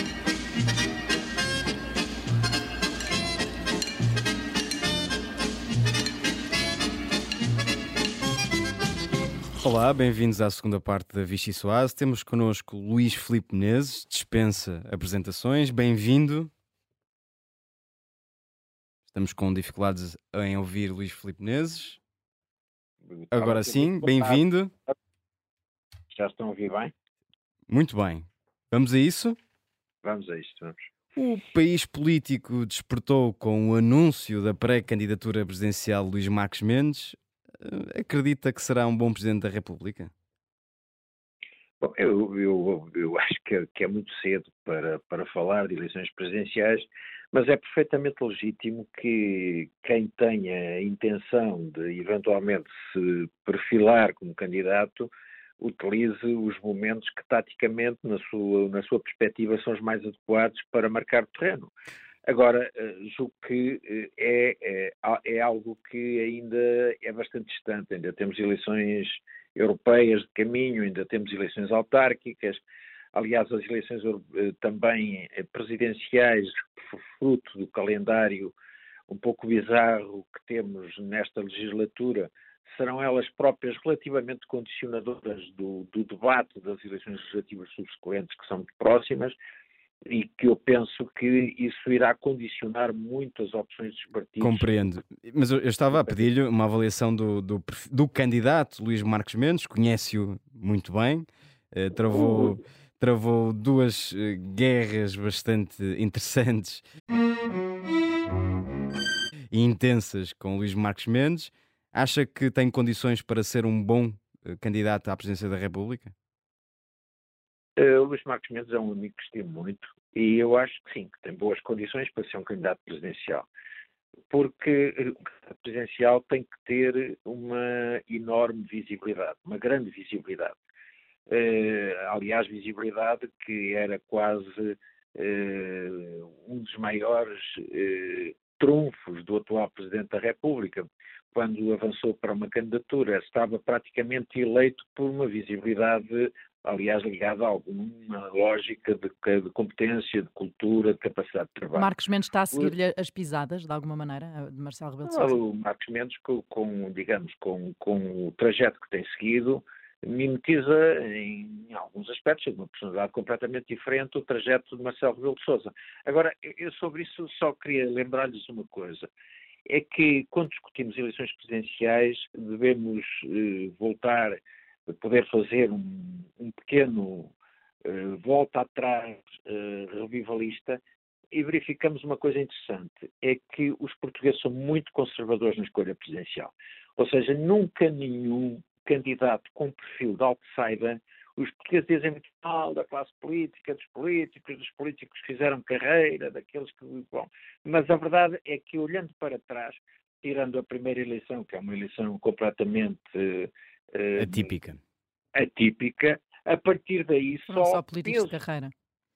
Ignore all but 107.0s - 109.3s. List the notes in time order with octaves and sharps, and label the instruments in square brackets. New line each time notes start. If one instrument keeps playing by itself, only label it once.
[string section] A#3
F#3
E4
F#2
C#2
G6